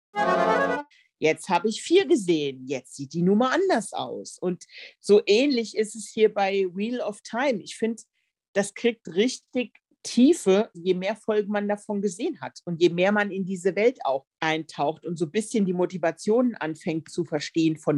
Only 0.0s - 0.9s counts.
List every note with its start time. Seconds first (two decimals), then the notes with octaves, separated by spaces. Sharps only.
0.16 F#2 F3 A3 G#4
0.27 F#4
0.37 F4
0.47 A4
0.53 B4
0.58 C#5
0.68 B4
0.75 D4